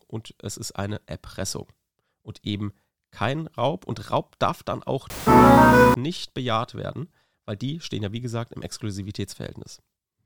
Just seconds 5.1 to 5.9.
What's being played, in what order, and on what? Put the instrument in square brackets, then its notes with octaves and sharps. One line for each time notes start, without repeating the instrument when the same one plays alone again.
[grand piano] C#2 B2 F#3 A3 E4 [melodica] A4
[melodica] C#4
D#4
B4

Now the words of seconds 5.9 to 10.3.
nicht bejaht werden, weil die stehen ja, wie gesagt, im Exklusivitätsverhältnis.